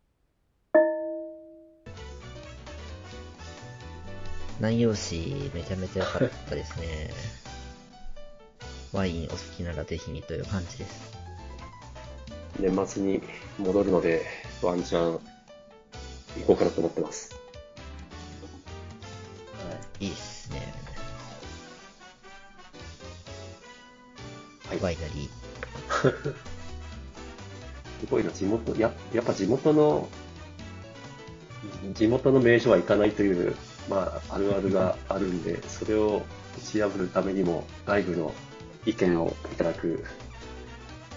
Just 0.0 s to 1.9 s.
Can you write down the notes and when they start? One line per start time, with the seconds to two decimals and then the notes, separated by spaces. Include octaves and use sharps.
0.75 E4 D#5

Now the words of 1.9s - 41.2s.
内容紙めちゃめちゃ良かったですね。ワインお好きならぜひにという感じです。年末に戻るので、ワンチャン行こうかなと思ってます。はいいっすね。はいワイナリすごいな、地元、ややっぱ地元の、地元の名所は行かないという、まあ、あるあるが あるんで、それを打ち破るためにも、外部の意見をいただく、ー。